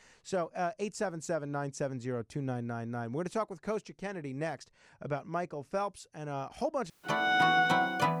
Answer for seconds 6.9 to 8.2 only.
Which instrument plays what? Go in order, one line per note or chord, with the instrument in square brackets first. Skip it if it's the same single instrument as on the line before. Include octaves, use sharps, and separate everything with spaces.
[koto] A3 E4 A4 D5 [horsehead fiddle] F#5
[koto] E3 B3 F#4
F#3 C4 E4
E3 B3 E4 B4 D5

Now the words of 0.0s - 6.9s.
So, uh, 877 970 2999. We're going to talk with Kostya Kennedy next about Michael Phelps and a whole bunch